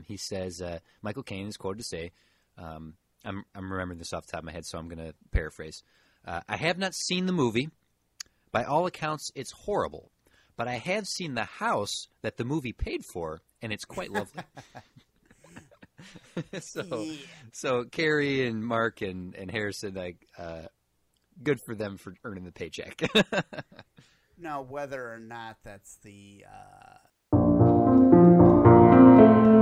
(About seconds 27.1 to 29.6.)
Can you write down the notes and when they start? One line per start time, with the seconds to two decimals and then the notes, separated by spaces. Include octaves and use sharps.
27.33 A#1
27.60 A#2
27.87 C4
28.12 F3
28.39 A#1
28.65 A#2
28.92 C4
29.18 A3